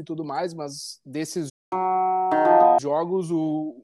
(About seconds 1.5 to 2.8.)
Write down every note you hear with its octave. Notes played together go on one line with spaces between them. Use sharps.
F#3
D#3
F3
B3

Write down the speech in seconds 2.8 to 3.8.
jogos, o